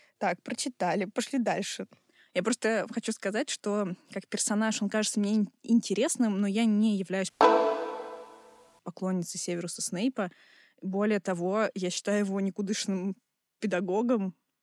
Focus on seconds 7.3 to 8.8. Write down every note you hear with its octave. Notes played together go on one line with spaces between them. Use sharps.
A3 E4 B4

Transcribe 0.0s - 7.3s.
так, прочитали, пошли дальше. Я просто хочу сказать, что как персонаж он кажется мне интересным, но я не являюсь